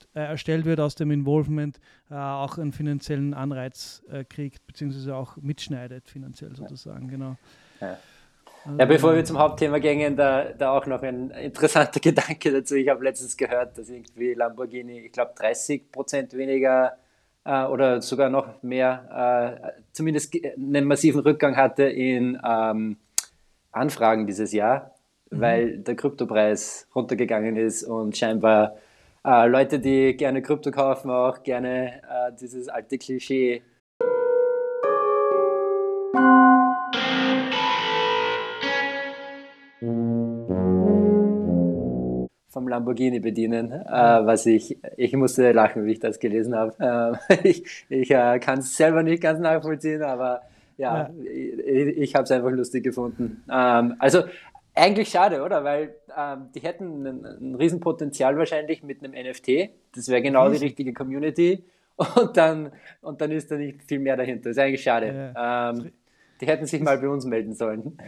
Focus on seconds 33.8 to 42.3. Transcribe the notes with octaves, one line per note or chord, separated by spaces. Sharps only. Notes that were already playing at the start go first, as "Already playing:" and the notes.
A#4 B4
G#4 C#5 D6
G4
C4 F#5 C6 F#6
A#3 C4
A4 B4
C#4
A#2
F#2
G#3
F2
B1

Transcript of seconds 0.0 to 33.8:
äh, erstellt wird aus dem Involvement, äh, auch einen finanziellen Anreiz äh, kriegt, beziehungsweise auch mitschneidet finanziell sozusagen, genau. Ja. Ja, bevor wir zum Hauptthema gehen, da, da auch noch ein interessanter Gedanke dazu. Ich habe letztens gehört, dass irgendwie Lamborghini, ich glaube, 30 Prozent weniger äh, oder sogar noch mehr, äh, zumindest einen massiven Rückgang hatte in ähm, Anfragen dieses Jahr mhm. weil der Kryptopreis runtergegangen ist und scheinbar äh, Leute, die gerne Krypto kaufen, auch gerne äh, dieses alte Klischee